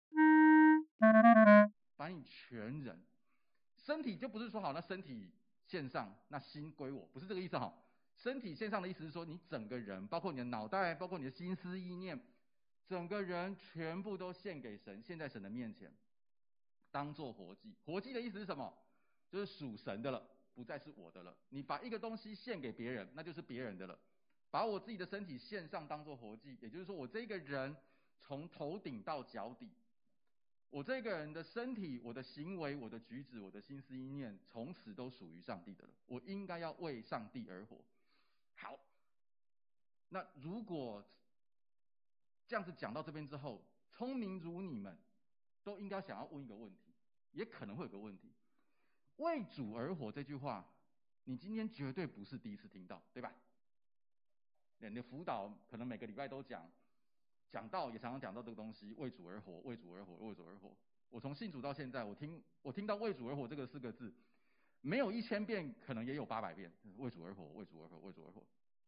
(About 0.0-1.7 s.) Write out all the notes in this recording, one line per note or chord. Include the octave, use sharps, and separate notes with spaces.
D#4
A3
A3
A#3
A3
G#3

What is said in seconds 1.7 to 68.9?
把你全人。身体就不是说好，那身体献上，那心归我，不是这个意思哈。身体献上的意思是说，你整个人，包括你的脑袋，包括你的心思意念，整个人全部都献给神，献在神的面前。当做活祭，活祭的意思是什么？就是属神的了，不再是我的了。你把一个东西献给别人，那就是别人的了。把我自己的身体献上，当做活祭，也就是说，我这个人从头顶到脚底，我这个人的身体、我的行为、我的举止、我的心思意念，从此都属于上帝的了。我应该要为上帝而活。好，那如果这样子讲到这边之后，聪明如你们。都应该想要问一个问题，也可能会有个问题：为主而活这句话，你今天绝对不是第一次听到，对吧？你的辅导可能每个礼拜都讲，讲到也常常讲到这个东西：为主而活，为主而活，为主而活。我从信主到现在，我听我听到“为主而活”这个四个字，没有一千遍，可能也有八百遍。为主而活，为主而活，为主而活。